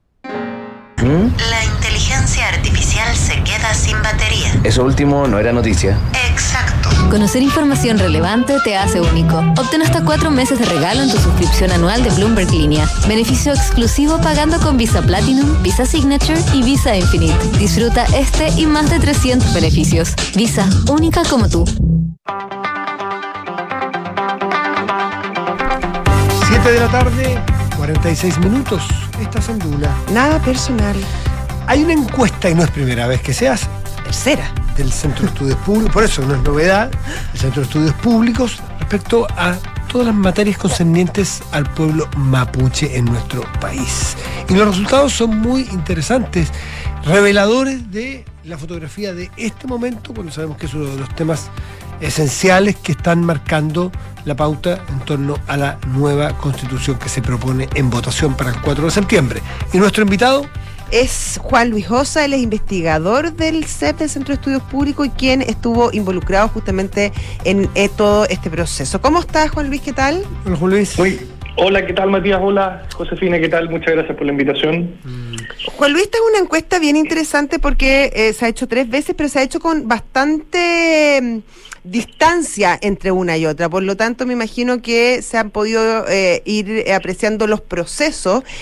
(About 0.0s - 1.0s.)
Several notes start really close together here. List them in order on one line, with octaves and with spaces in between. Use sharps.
C4 G#3 A#2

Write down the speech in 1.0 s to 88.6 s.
¿Mm? La inteligencia artificial se queda sin batería. Eso último no era noticia. Exacto. Conocer información relevante te hace único. Obtén hasta cuatro meses de regalo en tu suscripción anual de Bloomberg Línea. Beneficio exclusivo pagando con Visa Platinum, Visa Signature y Visa Infinite. Disfruta este y más de 300 beneficios. Visa, única como tú. 7 de la tarde, 46 minutos. Estás en Duna. Nada personal. Hay una encuesta, y no es primera vez que se hace. Tercera. Del Centro de Estudios Públicos, por eso no es novedad, el Centro de Estudios Públicos respecto a todas las materias concernientes al pueblo mapuche en nuestro país. Y los resultados son muy interesantes, reveladores de la fotografía de este momento, porque sabemos que es uno de los temas esenciales que están marcando la pauta en torno a la nueva constitución que se propone en votación para el 4 de septiembre. Y nuestro invitado Es Juan Luis Osa, él es investigador del CEP, del Centro de Estudios Públicos, y quien estuvo involucrado justamente en eh, todo este proceso. ¿Cómo estás, Juan Luis? ¿Qué tal? Hola, Juan Luis. Hola, ¿qué tal Matías? Hola, Josefina, ¿qué tal? Muchas gracias por la invitación. Juan Luis, esta es una encuesta bien interesante porque eh, se ha hecho tres veces, pero se ha hecho con bastante mm, distancia entre una y otra. Por lo tanto, me imagino que se han podido eh, ir eh, apreciando los procesos